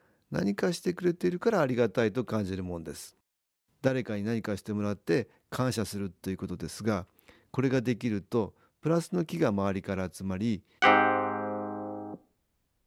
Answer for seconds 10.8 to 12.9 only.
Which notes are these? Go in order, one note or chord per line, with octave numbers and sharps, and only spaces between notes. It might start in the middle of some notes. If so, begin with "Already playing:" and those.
G#2 C4 G4 F#5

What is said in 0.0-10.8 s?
何かしてくれているからありがたいと感じるもんです。誰かに何かしてもらって感謝するということですがこれができるとプラスの気が周りから集まり